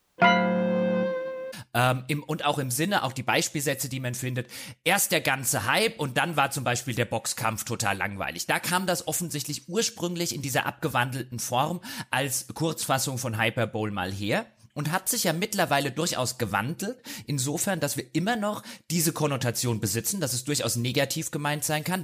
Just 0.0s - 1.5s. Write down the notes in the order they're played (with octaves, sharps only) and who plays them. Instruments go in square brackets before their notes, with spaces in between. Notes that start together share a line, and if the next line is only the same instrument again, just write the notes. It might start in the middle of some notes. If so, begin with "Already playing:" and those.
[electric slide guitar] A2 F#3 [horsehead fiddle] C5 [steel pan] F5 B5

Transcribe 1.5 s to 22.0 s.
Ähm, im, und auch im Sinne, auch die Beispielsätze, die man findet, erst der ganze Hype und dann war zum Beispiel der Boxkampf total langweilig. Da kam das offensichtlich ursprünglich in dieser abgewandelten Form Form als Kurzfassung von Hyperbole mal her und hat sich ja mittlerweile durchaus gewandelt, insofern, dass wir immer noch diese Konnotation besitzen, dass es durchaus negativ gemeint sein kann.